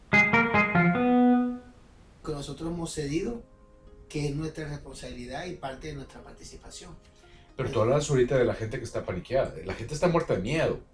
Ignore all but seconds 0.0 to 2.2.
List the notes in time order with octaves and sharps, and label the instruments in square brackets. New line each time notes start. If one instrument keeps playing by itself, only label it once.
[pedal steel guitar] G#3 G#4
A#3 A#4
G#3 G#4
F3 F4
B3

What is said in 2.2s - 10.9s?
que nosotros hemos cedido, que es nuestra responsabilidad y parte de nuestra participación. Pero tú hablas ahorita de la gente que está paniqueada. La gente está muerta de miedo.